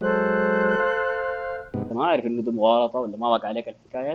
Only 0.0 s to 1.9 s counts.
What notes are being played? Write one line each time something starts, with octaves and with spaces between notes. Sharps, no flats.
F#3 G#3 A4 C5 F#6
F5
G#2 C3 B3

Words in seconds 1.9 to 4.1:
ما عارف انه ده مغالطة ولا ما وقع عليك الحكاية